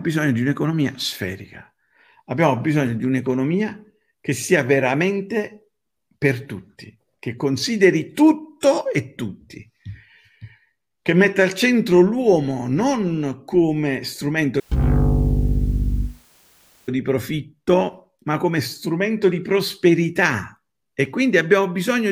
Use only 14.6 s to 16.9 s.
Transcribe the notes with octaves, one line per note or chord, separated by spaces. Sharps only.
G1 C2